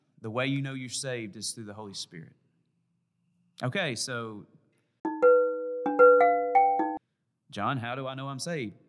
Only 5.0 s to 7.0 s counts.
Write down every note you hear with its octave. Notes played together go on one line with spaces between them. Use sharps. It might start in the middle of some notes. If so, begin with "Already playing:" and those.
D#4
B4
D4
B4
F5
G5
D#4